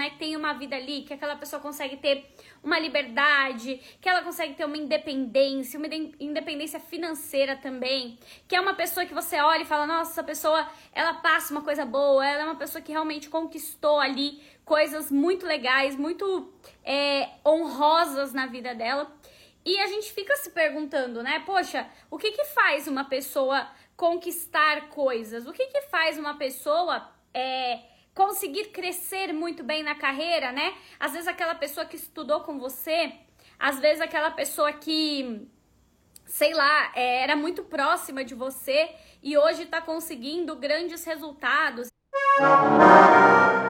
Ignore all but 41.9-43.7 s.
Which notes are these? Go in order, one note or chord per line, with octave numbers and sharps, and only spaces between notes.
C#5
D#3 F#3 C#4
D2 A2 D3
F#3 G3 B3 D#4 F4
G2 C3 A#4